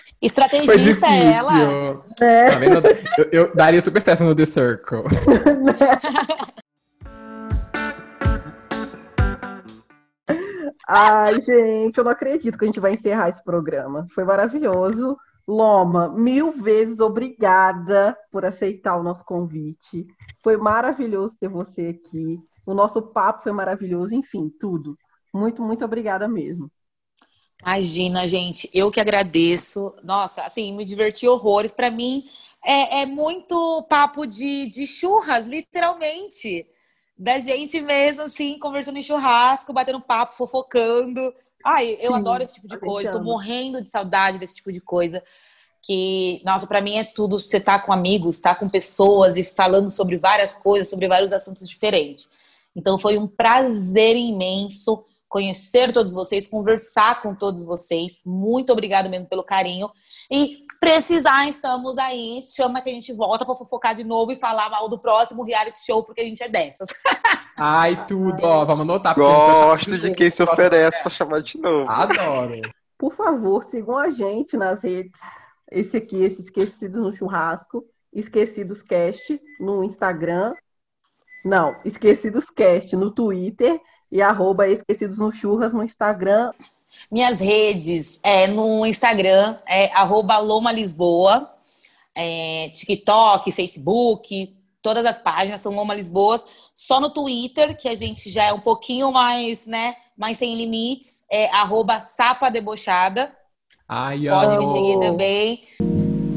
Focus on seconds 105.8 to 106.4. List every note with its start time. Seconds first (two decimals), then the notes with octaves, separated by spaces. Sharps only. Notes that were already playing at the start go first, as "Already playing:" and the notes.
Already playing: G#1 G#2 F3 A#3
105.94 G#1